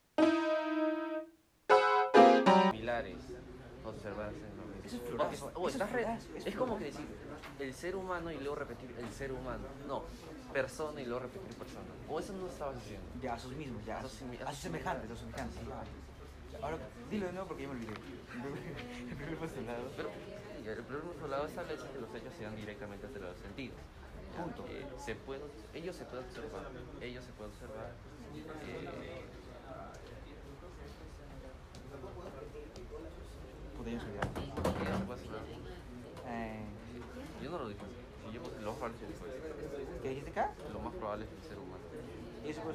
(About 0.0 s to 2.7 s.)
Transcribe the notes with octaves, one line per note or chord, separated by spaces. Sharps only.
D#4 E4
G#4 C5 F#5 B5 E6
A#3 C4 F4 G4 G#4 B4
F#3 G3 G5 A#5 B5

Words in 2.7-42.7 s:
similares observarse. Eso es eso como que decir el ser humano y luego repetir el ser humano. No, persona y luego repetir persona. O eso no estabas diciendo. Ya, a sus mismos, ya, a sus, a sus semejantes, a sus semejantes. Ahora, dilo de nuevo porque ya me olvidé. El primer postulado. Pero el problema por lado establece que los hechos se dan directamente entre los sentidos. Punto. Eh, se puede, ellos se pueden observar, ellos se pueden observar. eh, Se pueden observar. Eh, Yo no lo dije así. Yo, lo más probable es que dijo eso. ¿Qué dijiste acá? Lo más probable es el ser humano, Y eso puede